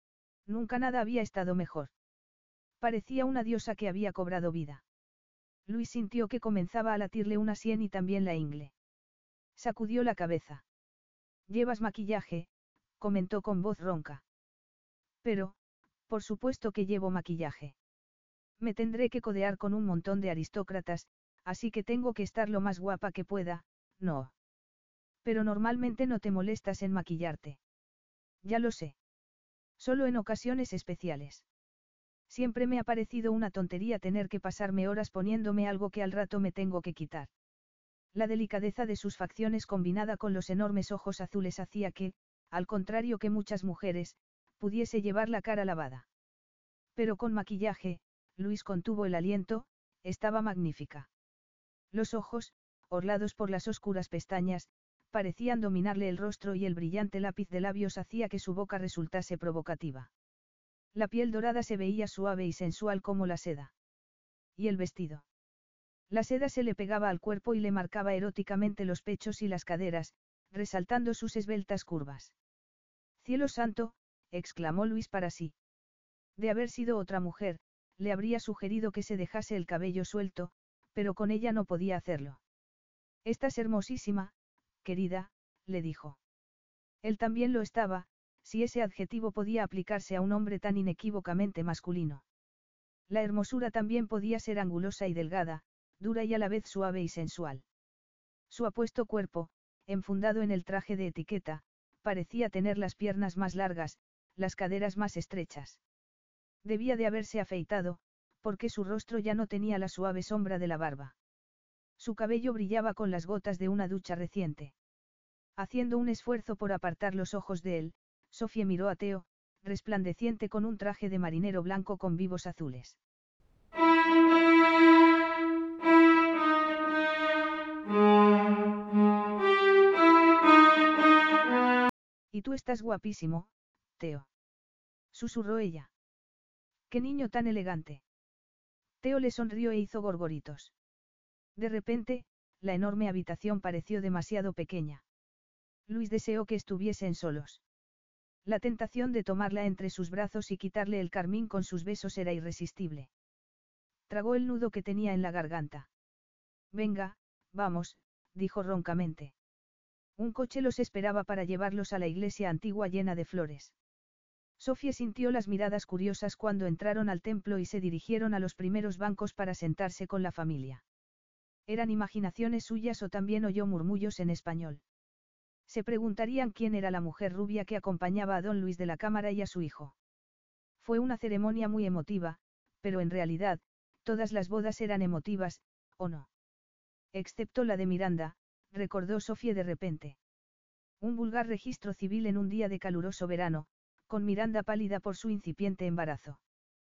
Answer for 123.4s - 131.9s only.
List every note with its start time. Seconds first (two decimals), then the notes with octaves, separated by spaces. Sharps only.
123.76 E4
124.28 E4
125.82 E4
126.34 D#4
126.85 D#4
127.88 G#3
128.90 G#3
129.41 G4
129.93 E4
130.45 D#4
130.96 D#4
131.47 B3